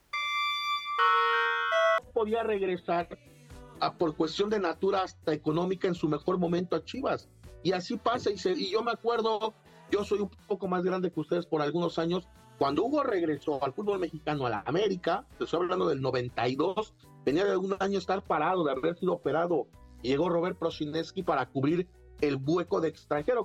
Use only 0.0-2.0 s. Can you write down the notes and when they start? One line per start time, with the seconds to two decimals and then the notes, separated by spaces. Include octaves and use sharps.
0.14 D6 C7
0.99 A#4 C#6 E6 F#6
1.29 F6 G6
1.72 E5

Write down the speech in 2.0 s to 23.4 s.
podía regresar a, por cuestión de natura hasta económica en su mejor momento a Chivas. Y así pasa. Y, y yo me acuerdo, yo soy un poco más grande que ustedes por algunos años. Cuando Hugo regresó al fútbol mexicano, a la América, estoy hablando del 92, venía de algún año estar parado, de haber sido operado. Y llegó Robert Prosineski para cubrir el hueco de extranjero,